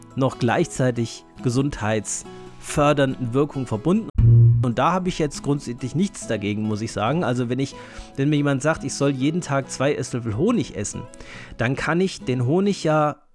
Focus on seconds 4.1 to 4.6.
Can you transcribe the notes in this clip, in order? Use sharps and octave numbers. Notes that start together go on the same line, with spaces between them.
A#2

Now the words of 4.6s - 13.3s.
Und da habe ich jetzt grundsätzlich nichts dagegen, muss ich sagen. Also wenn ich, wenn mir jemand sagt, ich soll jeden Tag zwei Esslöffel Honig essen, dann kann ich den Honig ja